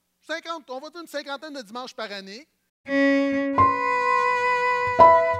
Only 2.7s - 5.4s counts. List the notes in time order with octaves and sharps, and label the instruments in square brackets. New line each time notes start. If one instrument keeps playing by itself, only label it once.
[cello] C#4
[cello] B4 [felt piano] C6
[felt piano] E5 B5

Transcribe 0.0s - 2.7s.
50, on va dire une cinquantaine de dimanches par année,